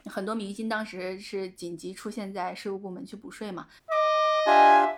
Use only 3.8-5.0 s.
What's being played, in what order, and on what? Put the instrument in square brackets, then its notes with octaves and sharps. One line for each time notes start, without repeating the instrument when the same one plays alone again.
[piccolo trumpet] D#5 [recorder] D6
[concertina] D4 F4 G4 [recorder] E5 [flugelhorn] G#5